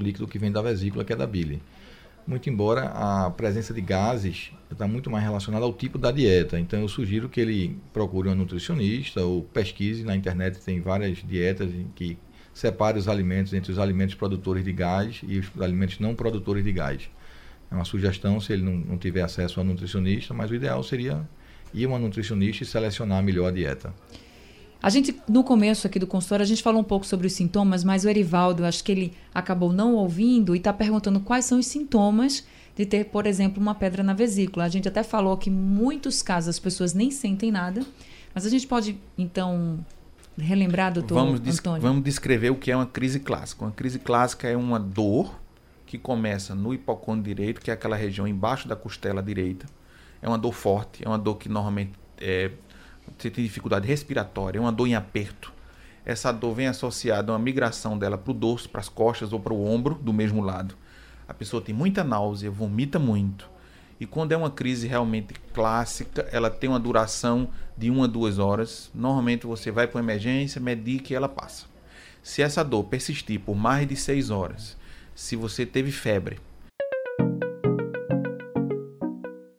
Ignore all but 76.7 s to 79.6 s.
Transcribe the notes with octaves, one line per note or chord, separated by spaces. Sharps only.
C#5
C5
B4
C3 F3 G#3 B3 D4 A#4
B4
C3 F3 G#3 B3 D4 G#4
A#4
B4
C#3 F#3 A#3 C#4 C5
B4
B4
C#3 F#3 A#3 C#4 A#4
G#4
F#3 B3 D#4
B4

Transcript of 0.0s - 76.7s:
líquido que vem da vesícula, que é da bile. Muito embora a presença de gases está muito mais relacionada ao tipo da dieta. Então eu sugiro que ele procure um nutricionista ou pesquise na internet, tem várias dietas em que separe os alimentos entre os alimentos produtores de gás e os alimentos não produtores de gás. É uma sugestão se ele não, não tiver acesso a nutricionista, mas o ideal seria ir a uma nutricionista e selecionar melhor a dieta. A gente, no começo aqui do consultório, a gente falou um pouco sobre os sintomas, mas o Erivaldo, acho que ele acabou não ouvindo e está perguntando quais são os sintomas de ter, por exemplo, uma pedra na vesícula. A gente até falou que em muitos casos as pessoas nem sentem nada, mas a gente pode, então, relembrar, doutor vamos Antônio? Vamos descrever o que é uma crise clássica. Uma crise clássica é uma dor que começa no hipocôndrio direito, que é aquela região embaixo da costela direita, é uma dor forte, é uma dor que normalmente é, você tem dificuldade respiratória, é uma dor em aperto. Essa dor vem associada a uma migração dela para o dorso, para as costas ou para o ombro, do mesmo lado. A pessoa tem muita náusea, vomita muito. E quando é uma crise realmente clássica, ela tem uma duração de uma a duas horas. Normalmente você vai para emergência, medica e ela passa. Se essa dor persistir por mais de seis horas, se você teve febre,